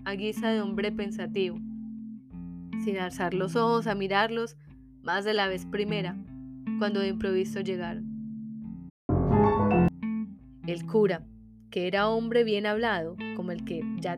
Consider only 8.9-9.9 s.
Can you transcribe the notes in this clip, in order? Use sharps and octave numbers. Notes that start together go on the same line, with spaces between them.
F#1 F2
D#1 G#2 G#4 A5
A5 C#6
G#2 B4
F1 F3 D#4 F#5 E7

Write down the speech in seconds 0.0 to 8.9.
a guisa de hombre pensativo, sin alzar los ojos a mirarlos más de la vez primera, cuando de improviso llegaron.